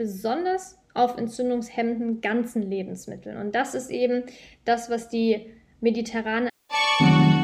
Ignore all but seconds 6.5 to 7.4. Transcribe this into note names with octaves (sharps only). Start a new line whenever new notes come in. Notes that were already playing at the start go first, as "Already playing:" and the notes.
D5 A5 C#6
F1 D#3 F#3 F#4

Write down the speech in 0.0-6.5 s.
besonders auf entzündungshemmenden ganzen Lebensmitteln. Und das ist eben das, was die mediterrane